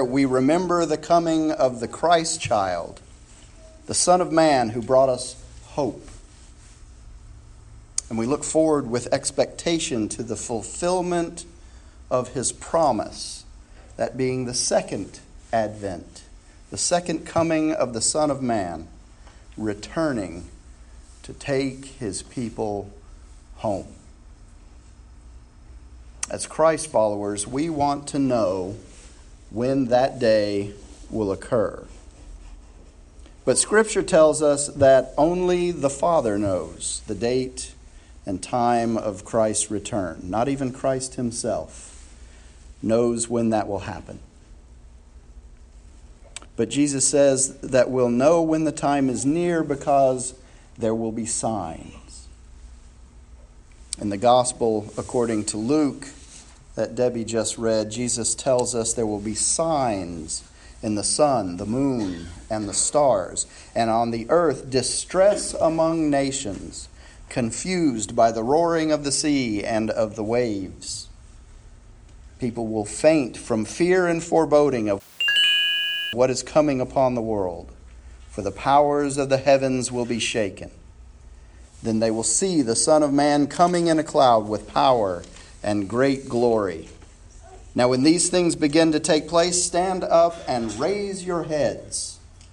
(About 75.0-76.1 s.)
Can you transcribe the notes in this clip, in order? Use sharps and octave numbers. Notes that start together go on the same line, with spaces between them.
F7
G#6
F#7
D#7